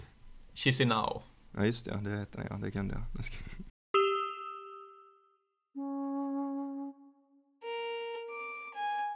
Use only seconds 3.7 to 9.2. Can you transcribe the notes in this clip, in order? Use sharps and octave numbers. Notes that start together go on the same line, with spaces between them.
G4 D#6 E6 E7 F7 G7
C#4
A#4
D6
G#5